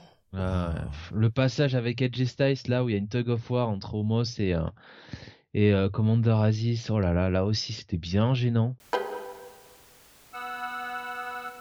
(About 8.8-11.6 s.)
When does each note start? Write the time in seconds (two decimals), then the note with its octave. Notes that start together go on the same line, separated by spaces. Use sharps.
8.93 G#3 G4 B4
10.33 B3 F#5 E6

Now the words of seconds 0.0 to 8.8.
le passage avec Edge Styles là où il y a une tug of war entre Homos et et euh, Commander Aziz, oh là là, là aussi c'était bien gênant.